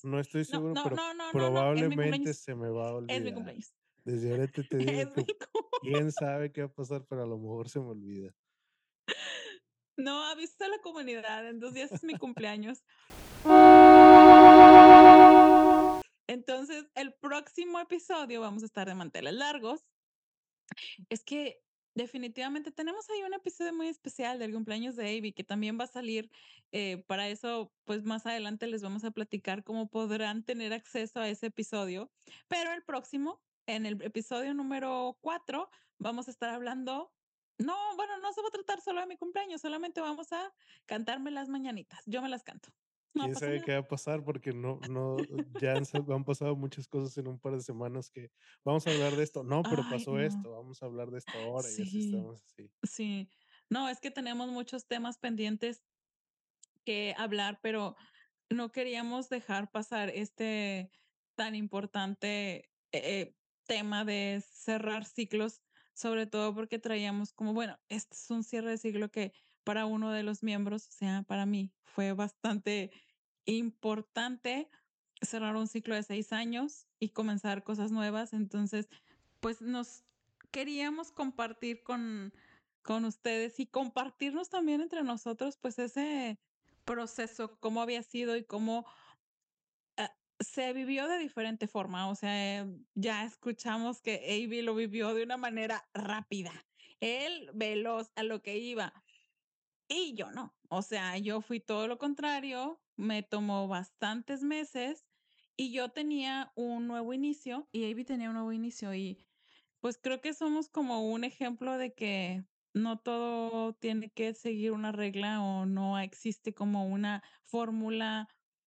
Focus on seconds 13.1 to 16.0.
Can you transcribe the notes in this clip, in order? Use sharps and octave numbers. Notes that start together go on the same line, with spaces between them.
D#4 F#4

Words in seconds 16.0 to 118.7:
Entonces, el próximo episodio vamos a estar de manteles largos. Es que definitivamente tenemos ahí un episodio muy especial del cumpleaños de Ivy, que también va a salir, eh, para eso, pues, más adelante les vamos a platicar cómo podrán tener acceso a ese episodio, pero el próximo, en el episodio número 4, vamos a estar hablando no, bueno, no se va a tratar solo de mi cumpleaños, solamente vamos a cantarme las mañanitas, yo me las canto, no Quién sabe nada. qué va a pasar, porque no no ya han han pasado muchas cosas en un par de semanas que vamos a hablar de esto, no, pero Ay, pasó no. esto, vamos a hablar de esto ahora, y así Sí, estamos así. sí. No, es que tenemos muchos temas pendientes que hablar, pero no queríamos dejar pasar este tan importante, eh, tema de cerrar ciclos, sobre todo porque traíamos como, bueno, este es un cierre de ciclo que para uno de los miembros, o sea, para mí, fue bastante importante cerrar un ciclo de 6 años y comenzar cosas nuevas. Entonces, pues, nos queríamos compartir con con ustedes y compartirnos también entre nosotros, pues, ese proceso, cómo había sido y cómo se vivió de diferente forma, o sea, em, ya escuchamos que Ivy lo vivió de una manera rápida, él veloz a lo que iba, y yo no, o sea, yo fui todo lo contrario, me tomó bastantes meses, y yo tenía un nuevo inicio, y Ivy tenía un nuevo inicio, y, pues, creo que somos como un ejemplo de que no todo tiene que seguir una regla, o no existe como una fórmula